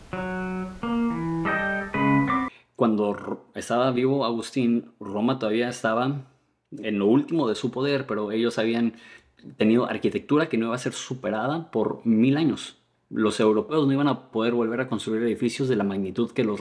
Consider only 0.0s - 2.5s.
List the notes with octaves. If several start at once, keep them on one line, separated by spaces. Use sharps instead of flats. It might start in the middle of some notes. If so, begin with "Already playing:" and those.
F#3
A#3
E3
G3 A4 D#5 G5
C#3 G#3 B4
B3 C4 D6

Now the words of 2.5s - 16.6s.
cuando estaba vivo Agustín, Roma todavía estaba en lo último de su poder, pero ellos habían tenido arquitectura que no iba a ser superada por mil años. Los europeos no iban a poder volver a construir edificios de la magnitud que los